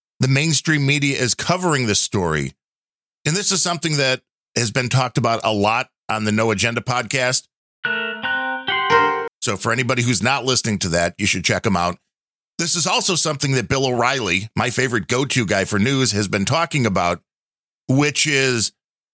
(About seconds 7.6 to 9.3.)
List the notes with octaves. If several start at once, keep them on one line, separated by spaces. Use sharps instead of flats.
A3 A#4 F#6
C4 A#5 F#6
G4 F#5 C6
A#4 C5